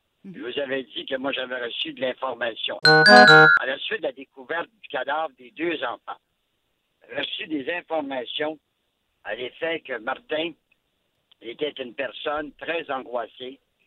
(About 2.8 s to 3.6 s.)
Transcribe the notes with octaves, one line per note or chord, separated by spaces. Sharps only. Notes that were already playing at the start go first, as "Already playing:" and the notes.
D#3 F#6
G#3 B3 G#6
F#6
D#3 F6